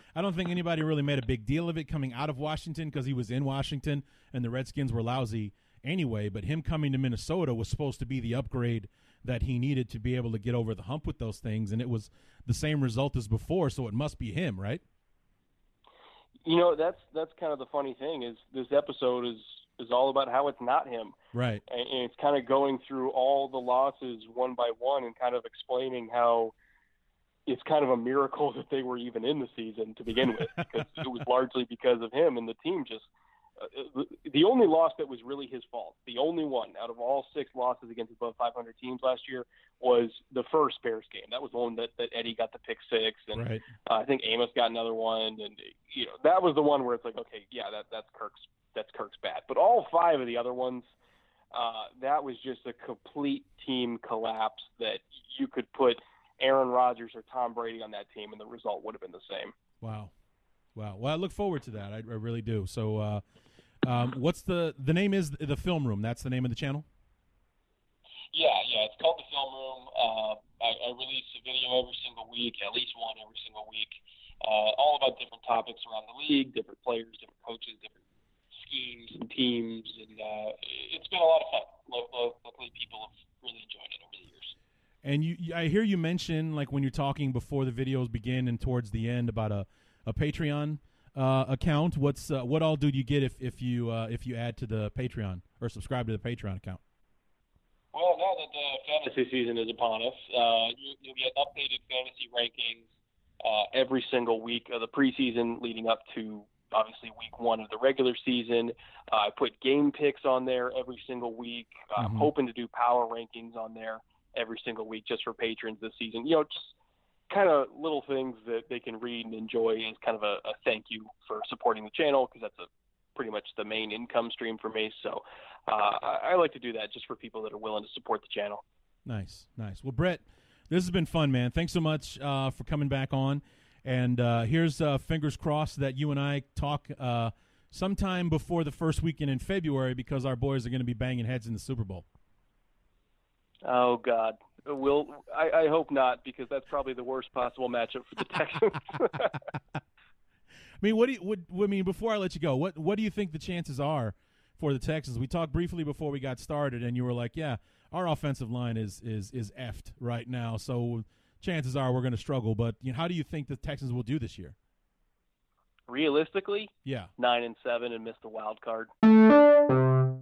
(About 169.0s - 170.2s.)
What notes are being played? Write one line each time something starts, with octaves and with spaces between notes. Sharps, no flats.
A3
D4
C3